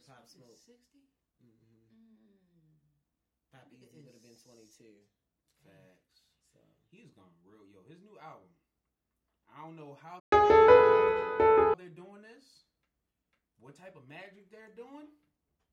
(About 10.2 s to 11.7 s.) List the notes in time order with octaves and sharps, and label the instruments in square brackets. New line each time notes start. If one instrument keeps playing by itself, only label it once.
[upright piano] G#4
A4
B4
A4
G#4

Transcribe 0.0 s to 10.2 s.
Pop Smoke. 60? Pop Easy would have been twenty two. Facts. So He's gone real. Yo, his new album. I don't know how